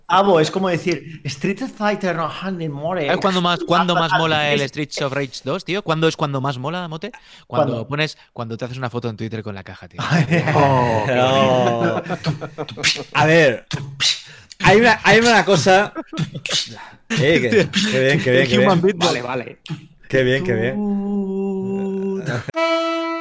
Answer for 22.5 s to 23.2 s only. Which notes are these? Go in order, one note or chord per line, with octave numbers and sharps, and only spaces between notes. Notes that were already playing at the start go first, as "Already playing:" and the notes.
E4